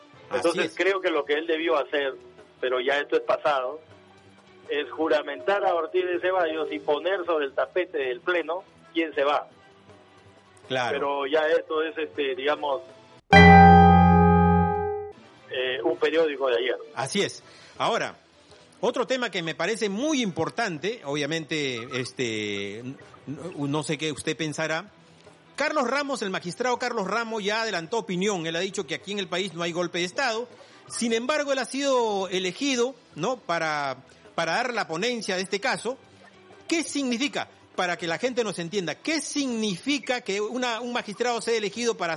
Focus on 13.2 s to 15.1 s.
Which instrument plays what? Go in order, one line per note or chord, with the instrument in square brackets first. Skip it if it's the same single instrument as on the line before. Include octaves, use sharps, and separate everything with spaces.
[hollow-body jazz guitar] F2 [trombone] G#4 [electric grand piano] G5 B6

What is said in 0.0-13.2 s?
Entonces creo que lo que él debió hacer, pero ya esto es pasado, es juramentar a Ortiz de Ceballos y poner sobre el tapete del pleno quién se va. Claro. Pero ya esto es, este, digamos,